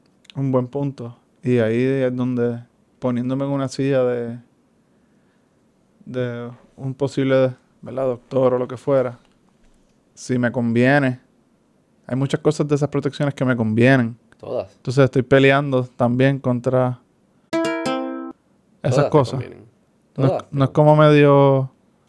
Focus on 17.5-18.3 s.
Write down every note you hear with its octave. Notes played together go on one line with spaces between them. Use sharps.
E4
A#4
C4